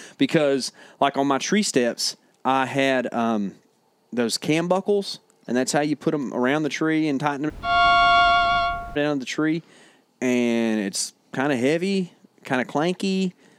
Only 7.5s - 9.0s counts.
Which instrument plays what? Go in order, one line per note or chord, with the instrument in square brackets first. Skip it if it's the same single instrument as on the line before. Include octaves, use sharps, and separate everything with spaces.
[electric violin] F5 C#6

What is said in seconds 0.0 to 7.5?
because like on my tree steps, I had um, those cam buckles, and that's how you put them around the tree and tighten them